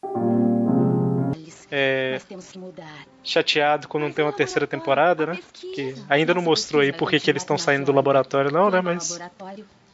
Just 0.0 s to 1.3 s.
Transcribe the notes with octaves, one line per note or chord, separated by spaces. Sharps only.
G4
A#2 G3 F4
C4
C3 F3 G#3 C4
C#3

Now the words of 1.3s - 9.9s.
é, mas temos que mudar. Chateado com não ter uma terceira temporada, né? Que ainda não mostrou aí por que que eles estão saindo do laboratório, não, né? Mas laboratório,